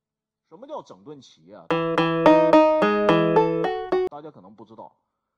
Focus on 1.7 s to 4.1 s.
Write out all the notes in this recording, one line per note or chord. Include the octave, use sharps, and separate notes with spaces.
E3
E3
D#4
D#4
G#3
E3
A4
F#4
F#4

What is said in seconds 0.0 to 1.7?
什么叫整顿企业啊？